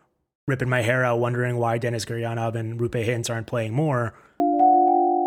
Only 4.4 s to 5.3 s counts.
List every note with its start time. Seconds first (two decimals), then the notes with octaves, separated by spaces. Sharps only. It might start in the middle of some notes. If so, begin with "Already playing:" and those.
Already playing: D4 F4 F5
4.53 D5
4.59 F#5
4.74 F4
4.87 G5
4.94 F4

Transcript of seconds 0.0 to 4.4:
ripping my hair out wondering why Denis Gurianov and Roope Hintz aren't playing more.